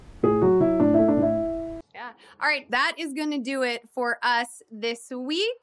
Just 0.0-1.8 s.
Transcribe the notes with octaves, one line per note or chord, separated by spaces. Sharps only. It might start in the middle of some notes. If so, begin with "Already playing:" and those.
A2 G#4
F#3 F#4
F#3 E4
A2 D4
A3 E4
D4
A2
E4